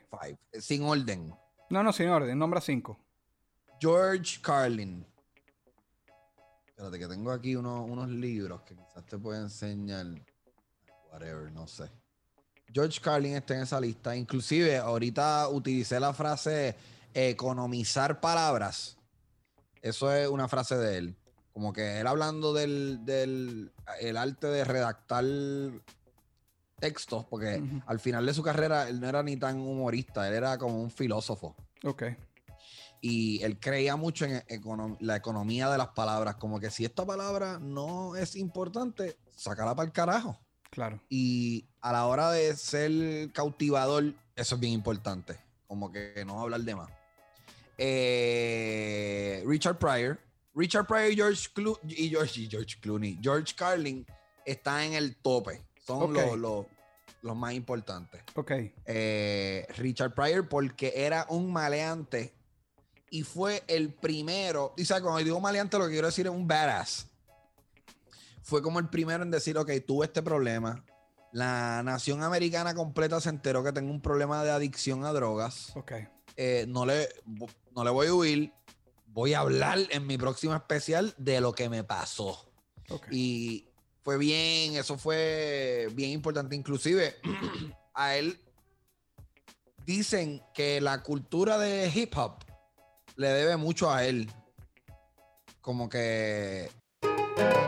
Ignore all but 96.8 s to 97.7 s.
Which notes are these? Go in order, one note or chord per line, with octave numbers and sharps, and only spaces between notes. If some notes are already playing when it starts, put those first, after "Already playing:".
D#3 G#4
G#4
F3 G#3 B3
D3 B4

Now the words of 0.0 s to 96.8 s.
5, sin orden. No, no, sin orden. Nombra 5. George Carlin. Espérate, que tengo aquí uno- unos libros que quizás te puedo enseñar. Whatever, no sé. George Carlin está en esa lista. Inclusive, ahorita utilicé la frase economizar palabras. Eso es una frase de él. Como que él hablando del, del el arte de redactar textos, porque al final de su carrera él no era ni tan humorista, él era como un filósofo Ok. y él creía mucho en econom- la economía de las palabras, como que si esta palabra no es importante, sácala para el carajo. Claro. Y a la hora de ser cautivador, eso es bien importante, como que no hablar de más. Eh, Richard Pryor, Richard Pryor y George, Clo- y George, y George Clooney, George Carlin están en el tope, son los, los- los más importantes Ok. eh, Richard Pryor porque era un maleante y fue el primero, y sabes, cuando digo maleante lo que quiero decir es un badass. Fue como el primero en decir, ok, tuve este problema. La nación americana completa se enteró que tengo un problema de adicción a drogas. Ok. Eh, no, le, no le voy a huir. Voy a hablar en mi próximo especial de lo que me pasó. Ok. Y fue bien, eso fue bien importante. Inclusive, a él dicen que la cultura de hip hop le debe mucho a él. Como que